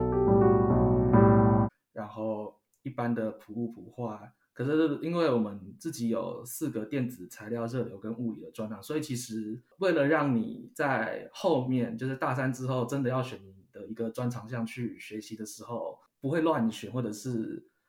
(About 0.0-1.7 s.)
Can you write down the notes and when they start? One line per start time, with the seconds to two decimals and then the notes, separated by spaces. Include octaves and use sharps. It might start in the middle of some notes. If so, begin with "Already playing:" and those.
Already playing: B1 A4
0.12 G4
0.27 A2 G3
0.41 F#4
0.70 B1
1.13 A2 G3